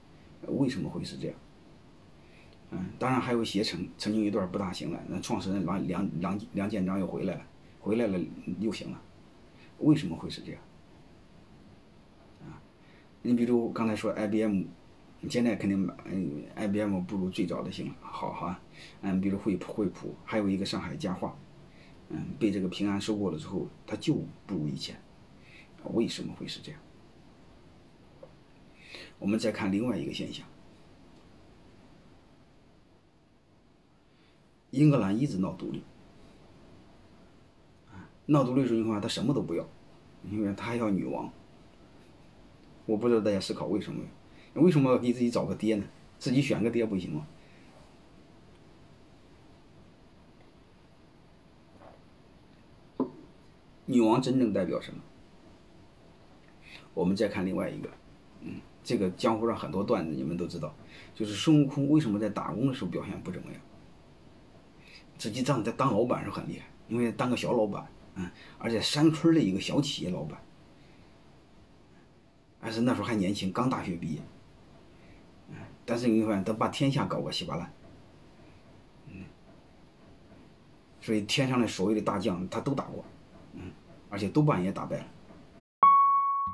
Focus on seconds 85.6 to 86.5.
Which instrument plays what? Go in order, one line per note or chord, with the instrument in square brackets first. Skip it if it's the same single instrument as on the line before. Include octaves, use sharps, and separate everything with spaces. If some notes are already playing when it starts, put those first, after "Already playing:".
[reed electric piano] C#6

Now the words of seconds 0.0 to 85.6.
为什么会是这样？嗯，当然还有携程，曾经一段不大行了，那创始人梁梁梁梁建章又回来了，回来了又行了，为什么会是这样？啊，你比如刚才说 IBM，现在肯定嗯 IBM 不如最早的行了，好哈，嗯，比如惠普惠普，还有一个上海家化，嗯，被这个平安收购了之后，它就不如以前，为什么会是这样？我们再看另外一个现象。英格兰一直闹独立，闹独立的时候的话，他什么都不要，因为他还要女王。我不知道大家思考为什么？为什么要给自己找个爹呢？自己选个爹不行吗？女王真正代表什么？我们再看另外一个，嗯，这个江湖上很多段子你们都知道，就是孙悟空为什么在打工的时候表现不怎么样？自己当在当老板是很厉害，因为当个小老板，嗯，而且山村的一个小企业老板，还是那时候还年轻，刚大学毕业，嗯，但是你会发现他把天下搞个稀巴烂，嗯，所以天上的所谓的大将他都打过，嗯，而且都把人家打败了，